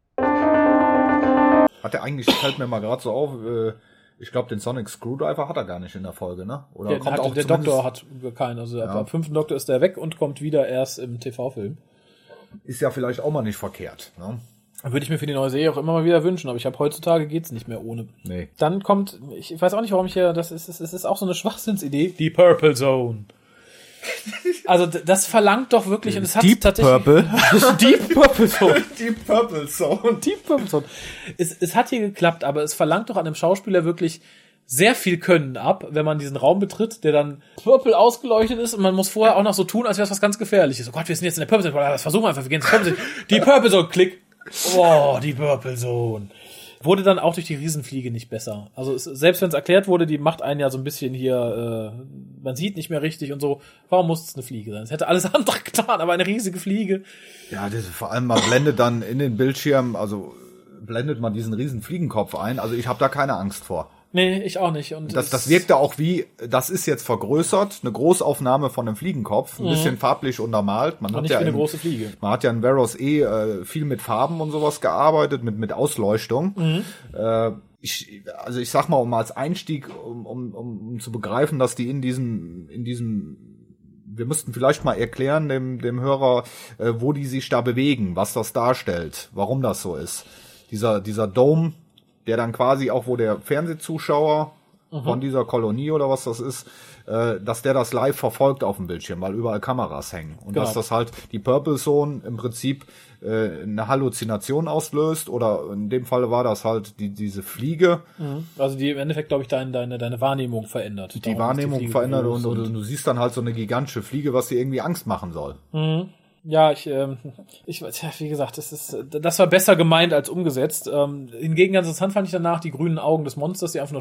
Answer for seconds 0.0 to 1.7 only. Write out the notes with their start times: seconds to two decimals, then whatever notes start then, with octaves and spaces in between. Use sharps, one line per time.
0.18 C4
0.23 D4
0.42 D#4
0.54 D4
0.66 C4
0.80 D4
0.95 C4
1.09 D4
1.23 C4
1.37 D4
1.52 D#4